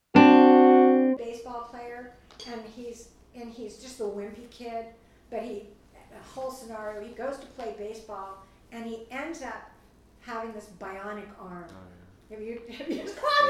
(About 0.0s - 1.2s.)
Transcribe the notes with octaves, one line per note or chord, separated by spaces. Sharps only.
C4 D4 F#4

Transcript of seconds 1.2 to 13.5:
baseball player, and he's and he's just a wimpy kid, but he a whole scenario. He goes to play baseball, and he ends up having this bionic arm. Oh, yeah. Have you have you, have